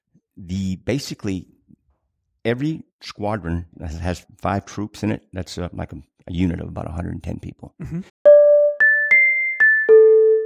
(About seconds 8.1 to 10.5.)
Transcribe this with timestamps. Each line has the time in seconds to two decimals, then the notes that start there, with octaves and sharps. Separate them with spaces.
8.26 D5
8.80 A6
9.11 C7
9.60 A6
9.89 A4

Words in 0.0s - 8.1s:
The basically every squadron has five troops in it. That's uh, like a, a unit of about 110 people,